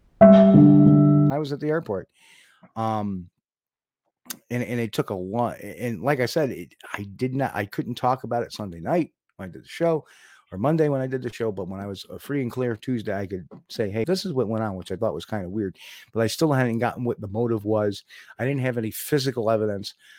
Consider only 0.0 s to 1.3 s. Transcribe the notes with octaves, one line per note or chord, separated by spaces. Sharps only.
G3 E5
D3
D3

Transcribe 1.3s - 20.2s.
I was at the airport. Um, and, and it took a lot. And like I said, it, I did not, I couldn't talk about it Sunday night when I did the show or Monday when I did the show. But when I was uh, free and clear Tuesday, I could say, hey, this is what went on, which I thought was kind of weird but I still hadn't gotten what the motive was. I didn't have any physical evidence,